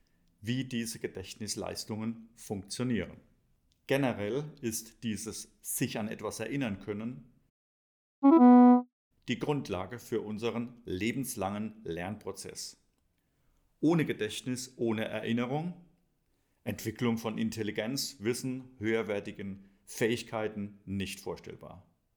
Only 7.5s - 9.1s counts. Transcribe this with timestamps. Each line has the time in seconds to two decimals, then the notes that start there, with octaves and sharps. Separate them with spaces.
8.24 C#4
8.31 E4
8.39 B3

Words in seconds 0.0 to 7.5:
wie diese Gedächtnisleistungen funktionieren. Generell ist dieses sich an etwas erinnern können